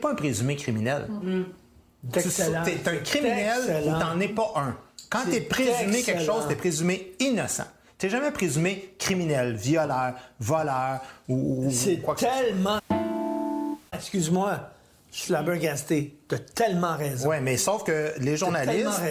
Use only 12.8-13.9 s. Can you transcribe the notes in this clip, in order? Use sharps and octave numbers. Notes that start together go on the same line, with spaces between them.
A3 D4 E4 F4 E5 F5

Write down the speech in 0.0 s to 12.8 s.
pas un présumé criminel. Excellent. T'es un criminel ou t'en es pas un. Quand t'es présumé quelque chose, t'es présumé innocent. T'es jamais présumé criminel, violeur, voleur ou, C'est tellement,